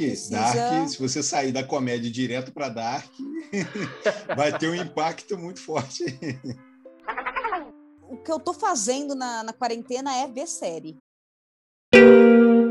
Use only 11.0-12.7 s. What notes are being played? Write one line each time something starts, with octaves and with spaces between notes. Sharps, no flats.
A#3 G4 B4